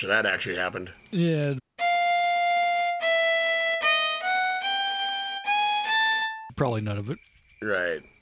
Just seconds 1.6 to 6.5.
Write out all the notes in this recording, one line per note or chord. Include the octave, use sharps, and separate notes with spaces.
F5
E5
D#5
F#5
G5
G#5
A5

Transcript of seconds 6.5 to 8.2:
probably none of it. Right.